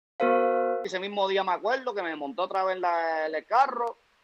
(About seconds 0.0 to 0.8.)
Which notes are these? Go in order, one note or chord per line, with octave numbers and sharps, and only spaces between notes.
B3 F#4 A#4 C5 F5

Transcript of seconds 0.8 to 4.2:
Ese mismo día me acuerdo que me montó otra vez la- el carro,